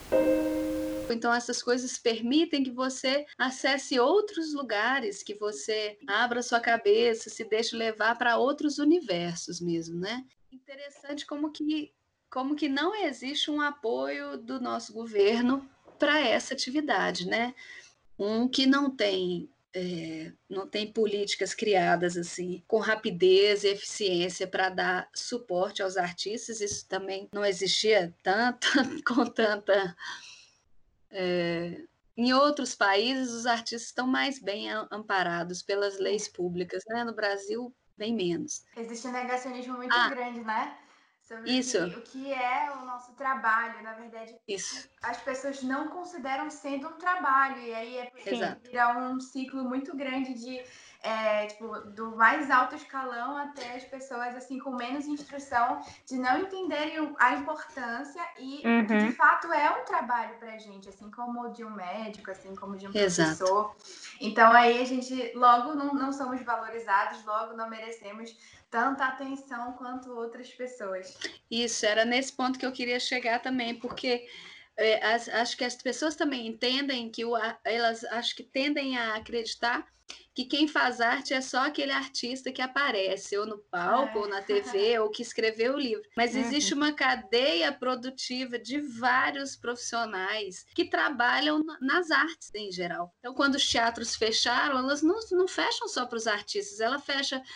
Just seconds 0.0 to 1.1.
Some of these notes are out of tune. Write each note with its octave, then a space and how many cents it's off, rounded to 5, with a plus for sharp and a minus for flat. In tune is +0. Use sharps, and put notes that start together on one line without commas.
D#4 +0 C5 +0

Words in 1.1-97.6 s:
Então, essas coisas permitem que você acesse outros lugares, que você abra sua cabeça, se deixe levar para outros universos mesmo, né? Interessante como que, como que não existe um apoio do nosso governo para essa atividade, né? Um que não tem é, não tem políticas criadas assim com rapidez e eficiência para dar suporte aos artistas. Isso também não existia tanto com tanta. É, em outros países, os artistas estão mais bem amparados pelas leis públicas, né? No Brasil, bem menos. Existe um negacionismo muito ah, grande, né? Sobre Isso. O, que, o que é o nosso trabalho. Na verdade, Isso. as pessoas não consideram sendo um trabalho. E aí é virar um ciclo muito grande de é, tipo, do mais alto escalão até as pessoas assim com menos instrução, de não entenderem a importância e uhum. que de fato é um trabalho para a gente, assim como o de um médico, assim como de um Exato. professor. Então aí a gente logo não, não somos valorizados, logo não merecemos tanta atenção quanto outras pessoas. Isso, era nesse ponto que eu queria chegar também, porque é, as, acho que as pessoas também entendem que o, elas acho que tendem a acreditar que quem faz arte é só aquele artista que aparece ou no palco é. ou na TV ou que escreveu o livro. Mas uhum. existe uma cadeia produtiva de vários profissionais que trabalham nas artes em geral. Então, quando os teatros fecharam, elas não, não fecham só para os artistas, ela fecha